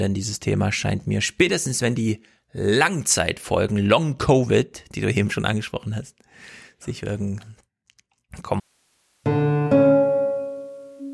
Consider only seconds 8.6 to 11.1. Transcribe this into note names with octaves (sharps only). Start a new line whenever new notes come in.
D3
C#4